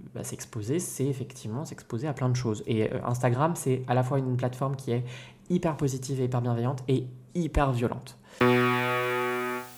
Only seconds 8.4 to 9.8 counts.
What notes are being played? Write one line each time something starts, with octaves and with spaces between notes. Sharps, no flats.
B2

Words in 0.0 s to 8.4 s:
bah, s'exposer, c'est effectivement s'exposer à plein de choses. Et euh, Instagram, c'est à la fois une plateforme qui est hyper positive et hyper bienveillante et hyper violente.